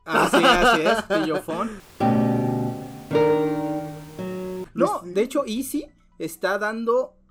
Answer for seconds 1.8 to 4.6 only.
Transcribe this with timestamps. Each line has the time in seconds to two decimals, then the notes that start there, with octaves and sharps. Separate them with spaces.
2.00 D2 B2 C#4 G4
3.11 D#3 D4 A#4
4.19 F#3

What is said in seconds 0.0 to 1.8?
Así, así es, pillofón.